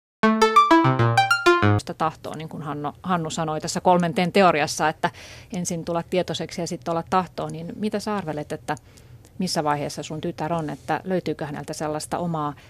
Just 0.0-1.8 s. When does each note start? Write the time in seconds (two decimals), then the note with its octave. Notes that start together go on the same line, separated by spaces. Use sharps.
0.23 A3
0.42 A4
0.56 D6
0.71 E4
0.84 C3
0.99 A#2
1.17 G5
1.31 F6
1.46 F4
1.62 G#2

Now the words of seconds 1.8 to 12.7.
sitä tahtoa, niin kuin Hannu, Hannu sanoi tässä kolmenteen teoriassa, että ensin tulla tietoiseksi ja sitten olla tahtoa, niin mitä sä arvelet, että missä vaiheessa sun tytär on, että löytyykö häneltä sellaista omaa